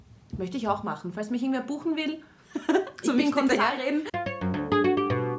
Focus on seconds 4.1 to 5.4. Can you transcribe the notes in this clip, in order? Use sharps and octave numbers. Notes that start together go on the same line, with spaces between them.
F4
C#5
F#2
D2
G#4
F#4
G4
B2